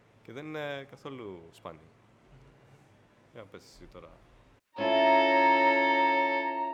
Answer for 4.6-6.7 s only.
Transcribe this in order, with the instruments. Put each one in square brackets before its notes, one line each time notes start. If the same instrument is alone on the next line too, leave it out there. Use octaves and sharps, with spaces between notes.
[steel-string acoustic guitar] C#4 E4 F4 [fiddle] A4 [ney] C#5 [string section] A#5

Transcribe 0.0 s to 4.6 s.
Και δεν είναι καθόλου σπάνιο. Για να πες εσύ τώρα.